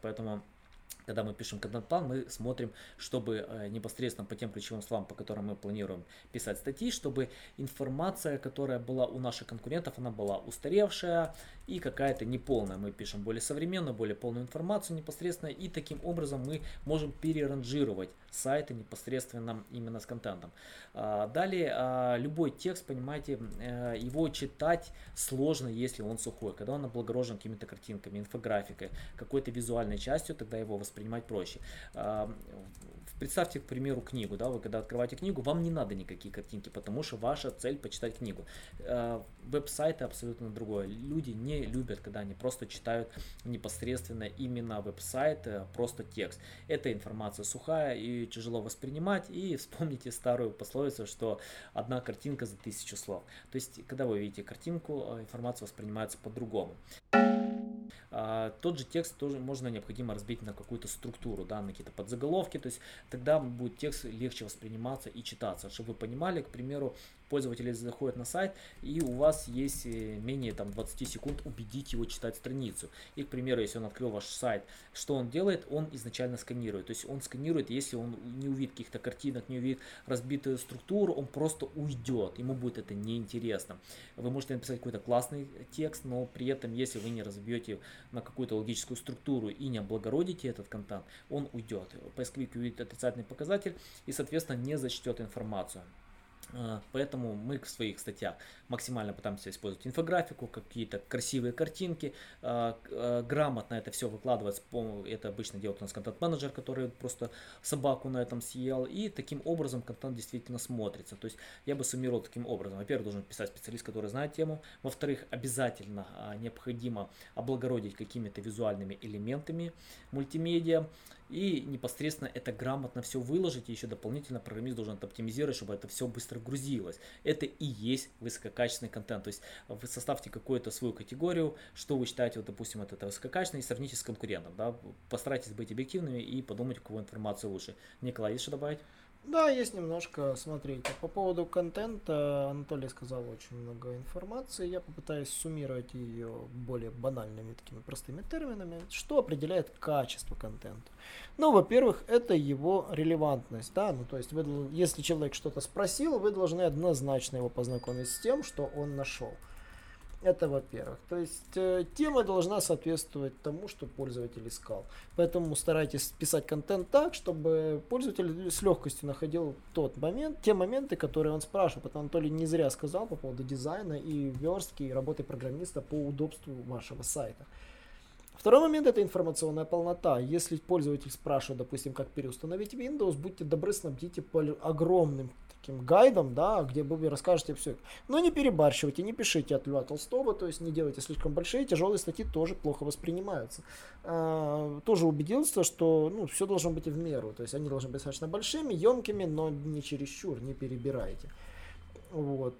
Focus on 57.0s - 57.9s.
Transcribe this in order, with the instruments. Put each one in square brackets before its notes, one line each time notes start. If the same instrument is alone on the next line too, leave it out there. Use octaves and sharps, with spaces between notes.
[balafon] G#3 A#3 G#4 C#5 G5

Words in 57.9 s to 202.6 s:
А, тот же текст тоже можно необходимо разбить на какую-то структуру, да, на какие-то подзаголовки, то есть тогда будет текст легче восприниматься и читаться, чтобы вы понимали, к примеру, пользователи заходят на сайт, и у вас есть э, менее там, 20 секунд убедить его читать страницу. И, к примеру, если он открыл ваш сайт, что он делает? Он изначально сканирует. То есть он сканирует, если он не увидит каких-то картинок, не увидит разбитую структуру, он просто уйдет. Ему будет это неинтересно. Вы можете написать какой-то классный текст, но при этом, если вы не разбьете на какую-то логическую структуру и не облагородите этот контент, он уйдет. Поисковик увидит отрицательный показатель и, соответственно, не зачтет информацию. А, поэтому мы в своих статьях максимально пытаемся использовать инфографику, какие-то красивые картинки, а, а, грамотно это все выкладывать. Это обычно делает у нас контент-менеджер, который просто собаку на этом съел. И таким образом контент действительно смотрится. То есть я бы суммировал таким образом. Во-первых, должен писать специалист, который знает тему. Во-вторых, обязательно необходимо облагородить какими-то визуальными элементами мультимедиа и непосредственно это грамотно все выложить, и еще дополнительно программист должен это оптимизировать, чтобы это все быстро грузилось. Это и есть высококачественный контент, то есть вы составьте какую-то свою категорию, что вы считаете, вот, допустим, это, это высококачественно, и сравните с конкурентом, да, постарайтесь быть объективными и подумать, у кого информация лучше. Николай, есть что добавить? Да, есть немножко, смотрите. По поводу контента Анатолий сказал очень много информации. Я попытаюсь суммировать ее более банальными такими простыми терминами. Что определяет качество контента? Ну, во-первых, это его релевантность. Да? Ну, то есть, вы, если человек что-то спросил, вы должны однозначно его познакомить с тем, что он нашел. Это во-первых. То есть э, тема должна соответствовать тому, что пользователь искал. Поэтому старайтесь писать контент так, чтобы пользователь с легкостью находил тот момент, те моменты, которые он спрашивает. Потому Анатолий не зря сказал по поводу дизайна и верстки, и работы программиста по удобству вашего сайта. Второй момент это информационная полнота. Если пользователь спрашивает, допустим, как переустановить Windows, будьте добры, снабдите огромным таким гайдом, да, где вы расскажете все. Но не перебарщивайте, не пишите от Льва Толстого, то есть не делайте слишком большие, тяжелые статьи тоже плохо воспринимаются. А, тоже убедился, что ну, все должно быть в меру, то есть они должны быть достаточно большими, емкими, но не чересчур, не перебирайте. Вот.